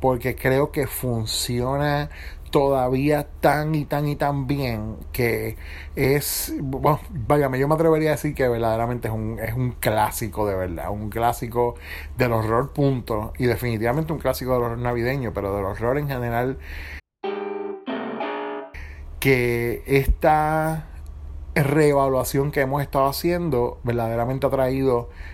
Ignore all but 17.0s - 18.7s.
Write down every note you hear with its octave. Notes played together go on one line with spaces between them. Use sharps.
G#2 G#3 G4
C3 E3 G3 A3 A#3 C4
D4 G#4 D5 E5 G#5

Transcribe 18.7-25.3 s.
que esta reevaluación que hemos estado haciendo verdaderamente ha traído